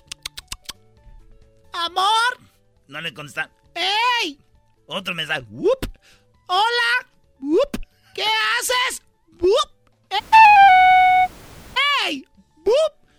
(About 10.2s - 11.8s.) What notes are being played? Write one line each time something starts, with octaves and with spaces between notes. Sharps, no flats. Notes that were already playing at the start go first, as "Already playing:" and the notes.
A5
G#5
G5
F#5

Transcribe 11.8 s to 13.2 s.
¡Ey! ¡Whoop!